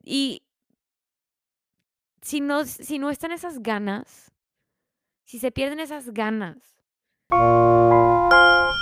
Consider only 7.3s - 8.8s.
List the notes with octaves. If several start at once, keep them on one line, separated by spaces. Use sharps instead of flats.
A#2 F4 C#6
G#5 B5 C6
C5 G#5 C6 F6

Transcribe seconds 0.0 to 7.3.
Y si no, si no están esas ganas, si se pierden esas ganas,